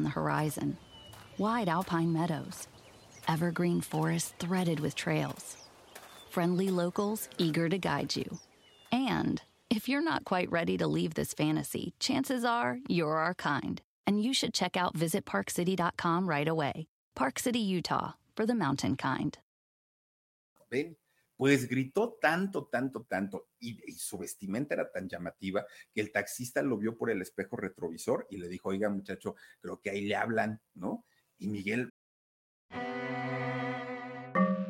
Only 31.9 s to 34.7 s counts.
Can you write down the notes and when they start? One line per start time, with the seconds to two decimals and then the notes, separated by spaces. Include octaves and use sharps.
32.71 C3 B3
34.35 F#3 G3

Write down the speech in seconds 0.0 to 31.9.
the horizon, wide alpine meadows, evergreen forests threaded with trails, friendly locals eager to guide you. And if you're not quite ready to leave this fantasy, chances are you're our kind, and you should check out visitparkcity.com right away. Park City, Utah, for the mountain kind. Pues gritó tanto, tanto, tanto, y, su vestimenta era tan llamativa que el taxista lo vio por el espejo retrovisor y le dijo, oiga muchacho, creo que ahí le hablan, ¿no? Y Miguel